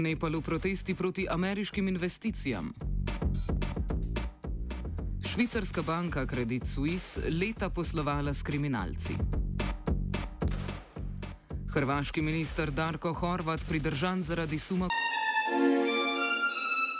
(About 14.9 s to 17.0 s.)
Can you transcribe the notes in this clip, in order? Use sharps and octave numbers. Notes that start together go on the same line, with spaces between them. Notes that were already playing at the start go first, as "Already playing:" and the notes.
Already playing: A#5
A5
A#3 C#4 F4
D6
F6
E6